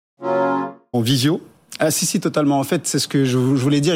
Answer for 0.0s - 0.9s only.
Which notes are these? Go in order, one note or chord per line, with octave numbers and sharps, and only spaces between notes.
C#3 F#3 A#3 C#4 F4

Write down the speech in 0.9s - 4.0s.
en, en visio Ah si si totalement. En fait, c'est ce que je, voulais dire.